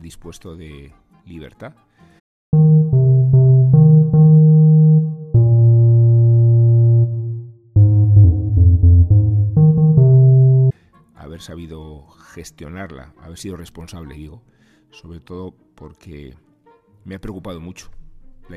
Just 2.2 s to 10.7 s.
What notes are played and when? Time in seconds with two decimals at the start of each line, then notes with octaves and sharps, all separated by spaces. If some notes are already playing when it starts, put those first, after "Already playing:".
2.53 D#3
2.93 C3
3.33 C3
3.73 D#3
4.13 D#3
5.34 A#2
7.76 G#2
8.16 G#2
8.24 F2
8.32 G#2
8.57 F2
8.83 F2
9.10 G#2
9.57 D#3
9.77 D#3
9.97 C3